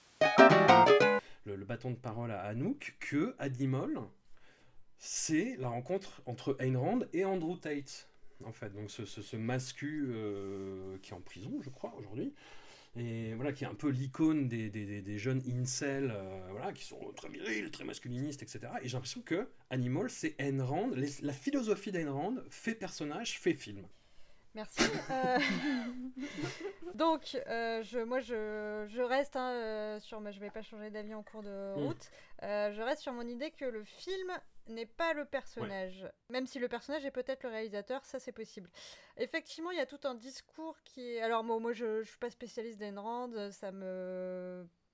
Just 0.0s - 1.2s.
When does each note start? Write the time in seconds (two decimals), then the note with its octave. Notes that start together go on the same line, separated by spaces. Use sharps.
0.21 D#5 F#5 G#5
0.38 A#3 C4 G4 D5 E5
0.50 E3 G3 G#3 F#4 D5
0.68 A2 F3 A#3 C5 F#5 A#5
0.86 G#4 A4 D5
1.00 G#3 B4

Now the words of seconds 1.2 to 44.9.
le, bâton de parole à Anouk, que Adimol, c'est la rencontre entre Ayn Rand et Andrew Tate. En fait, donc ce, ce, mascu euh, qui est en prison, je crois, aujourd'hui. Et voilà, qui est un peu l'icône des, jeunes incels, euh, voilà, qui sont très virils, très masculinistes, etc. Et j'ai l'impression que Animal, c'est Ayn Rand, la philosophie d'Ayn Rand fait personnage, fait film. Merci. Euh, Donc, euh, je, moi, je, je reste hein, euh, sur. mais Je vais pas changer d'avis en cours de Mm. route. Euh, je reste sur mon idée que le film n'est pas le personnage. Même si le personnage est peut-être le réalisateur, ça c'est possible. Effectivement, il y a tout un discours qui est. Alors, moi, moi je, je suis pas spécialiste d'Ayn Rand, ça me